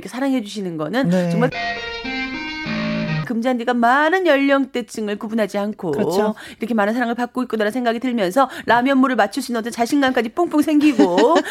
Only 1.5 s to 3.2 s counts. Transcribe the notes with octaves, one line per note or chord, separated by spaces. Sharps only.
B4 F5
A#4
C4
D#4
E3 A3
D#3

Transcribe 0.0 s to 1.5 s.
이렇게 사랑해 주시는 거는 네. 정말